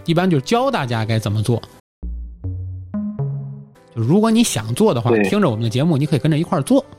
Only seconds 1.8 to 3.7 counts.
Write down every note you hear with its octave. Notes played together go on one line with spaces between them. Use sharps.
A#1
F#2
G#3
C#3